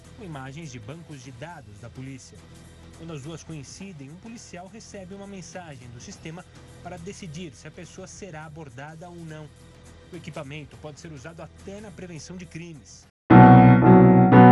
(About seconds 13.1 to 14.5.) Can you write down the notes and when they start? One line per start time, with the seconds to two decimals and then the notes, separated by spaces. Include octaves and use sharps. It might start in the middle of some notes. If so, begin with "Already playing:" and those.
13.30 C2 B2 F#3
13.82 C2 B2 F#3
14.32 B2 F#3 B3